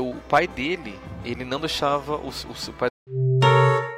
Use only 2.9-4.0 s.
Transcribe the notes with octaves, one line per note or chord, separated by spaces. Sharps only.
C3
A4 A#4 C#5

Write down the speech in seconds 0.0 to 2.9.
o pai dele, ele não deixava, o, o pai